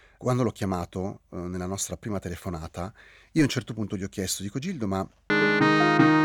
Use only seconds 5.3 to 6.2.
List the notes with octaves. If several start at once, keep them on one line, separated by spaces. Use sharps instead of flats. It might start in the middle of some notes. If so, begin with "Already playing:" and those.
Already playing: D#3 G#3 D4
G#3
D#3 D#4
F4
D#3 D#4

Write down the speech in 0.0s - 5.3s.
Quando l'ho chiamato eh, nella nostra prima telefonata, io a un certo punto gli ho chiesto, dico Gildo, ma